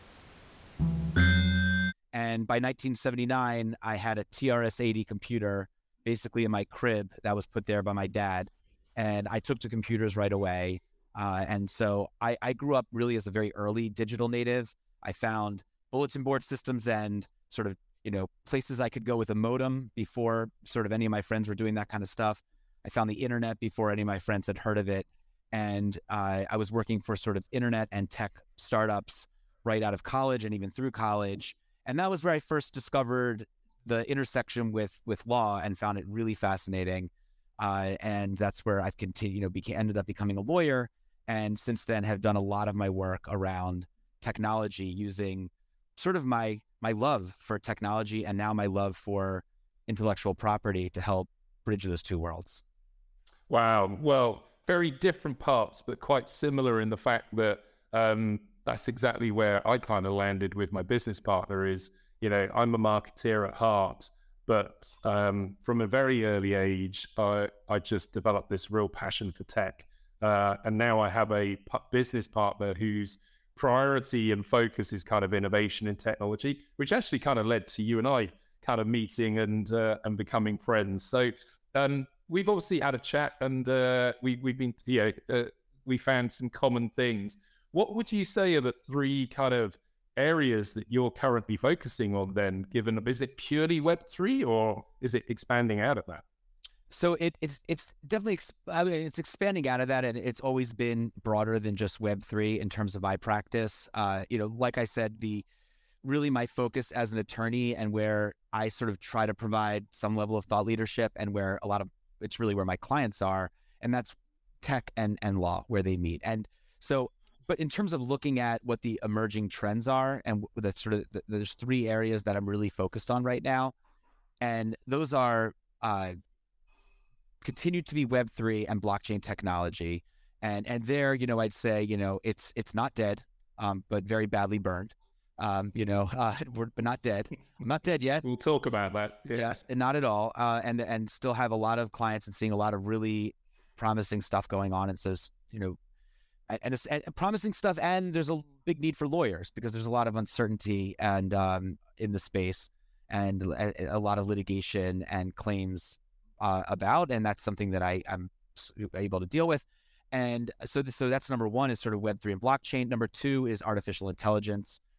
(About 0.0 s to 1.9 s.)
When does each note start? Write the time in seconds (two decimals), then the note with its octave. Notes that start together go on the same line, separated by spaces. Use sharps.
0.80 D2 E3
1.16 F2 F#3 F#6 G6 C7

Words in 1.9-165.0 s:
And by 1979, I had a TRS 80 computer basically in my crib that was put there by my dad. And I took to computers right away. Uh, and so I, I grew up really as a very early digital native. I found bulletin board systems and sort of, you know, places I could go with a modem before sort of any of my friends were doing that kind of stuff. I found the internet before any of my friends had heard of it and uh, I was working for sort of internet and tech startups right out of college and even through college. And that was where I first discovered the intersection with with law and found it really fascinating. Uh, and that's where I've continued, you know, became, ended up becoming a lawyer, and since then have done a lot of my work around technology using sort of my my love for technology and now my love for intellectual property to help bridge those two worlds. Wow. Well, very different parts, but quite similar in the fact that um, that's exactly where I kind of landed with my business partner. Is you know I'm a marketeer at heart, but um, from a very early age, I I just developed this real passion for tech, uh, and now I have a business partner whose priority and focus is kind of innovation and technology, which actually kind of led to you and I kind of meeting and uh, and becoming friends. So um, we've obviously had a chat and uh, we, we've been, you know, uh, we found some common things. What would you say are the three kind of areas that you're currently focusing on then, given, is it purely Web3 or is it expanding out of that? So it, it's it's definitely I mean, it's expanding out of that, and it's always been broader than just Web three in terms of my practice. Uh, you know, like I said, the really my focus as an attorney and where I sort of try to provide some level of thought leadership and where a lot of it's really where my clients are. And that's tech and, and law where they meet. And so, but in terms of looking at what the emerging trends are and the sort of, the, there's three areas that I'm really focused on right now. And those are uh, continue to be Web3 and blockchain technology. And, and there, you know, I'd say, you know, it's, it's not dead, um, but very badly burned um, you know, uh, we're but not dead. I'm not dead yet. We'll talk about that. Yeah. Yes, and not at all. Uh, and and still have a lot of clients and seeing a lot of really promising stuff going on. And so, you know, and, it's, and promising stuff. And there's a big need for lawyers because there's a lot of uncertainty and um, in the space and a, a, lot of litigation and claims uh, about. And that's something that I, I'm able to deal with. And so, so that's number one is sort of Web three and blockchain. Number two is artificial intelligence.